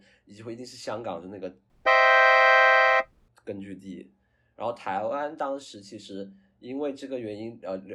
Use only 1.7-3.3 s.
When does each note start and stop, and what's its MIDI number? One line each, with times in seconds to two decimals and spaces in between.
1.86 2.99 72
1.86 2.99 75
1.86 2.99 76
1.86 2.99 79
1.86 2.99 91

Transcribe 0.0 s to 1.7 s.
以及会一定是香港的那个